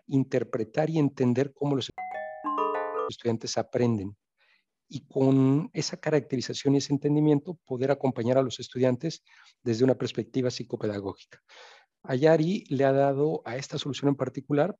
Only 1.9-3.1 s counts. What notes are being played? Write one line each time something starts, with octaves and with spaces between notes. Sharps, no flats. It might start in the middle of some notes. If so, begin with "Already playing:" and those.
F#5
D#5 G5
D4 C6
G#4 A4 D#5 B5 D6
C5 D#5 F5 G5 A5
A4 B4 D6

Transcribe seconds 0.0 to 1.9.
interpretar y entender cómo los